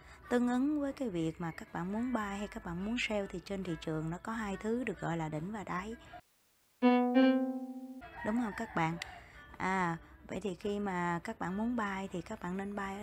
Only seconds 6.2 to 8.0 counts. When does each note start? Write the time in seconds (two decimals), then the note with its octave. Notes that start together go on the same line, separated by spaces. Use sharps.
6.82 B3
7.15 C4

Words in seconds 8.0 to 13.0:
Đúng không các bạn? À vậy thì khi mà các bạn muốn bay thì các bạn nên bay ở